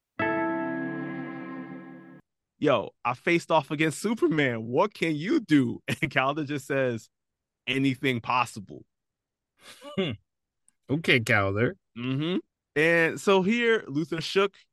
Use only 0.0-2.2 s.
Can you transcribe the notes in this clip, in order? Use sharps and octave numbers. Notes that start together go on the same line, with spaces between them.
D3 F#3 C4 E4 A4 E5 G#6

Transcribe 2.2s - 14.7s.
yo, I faced off against Superman. What can you do? And Kaldur just says, anything possible. Hmm. Okay, Kaldur. Mm-hmm. And so here, Luthor shook,